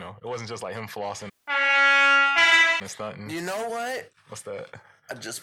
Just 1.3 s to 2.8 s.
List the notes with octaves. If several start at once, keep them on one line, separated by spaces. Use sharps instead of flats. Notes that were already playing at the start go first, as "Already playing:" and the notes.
C#4
E4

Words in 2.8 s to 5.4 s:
and stunting. you know what? What's that? I just